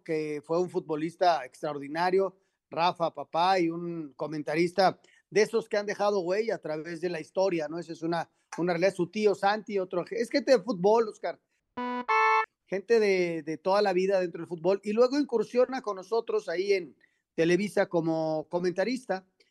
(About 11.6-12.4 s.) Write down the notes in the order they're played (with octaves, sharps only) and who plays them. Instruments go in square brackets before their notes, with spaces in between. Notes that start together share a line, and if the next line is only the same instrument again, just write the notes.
[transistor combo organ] B3
[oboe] A4 [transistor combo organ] A5 C6 C#6